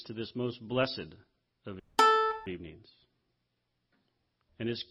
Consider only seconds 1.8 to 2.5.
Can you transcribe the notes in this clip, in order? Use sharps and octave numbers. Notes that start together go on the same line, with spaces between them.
A4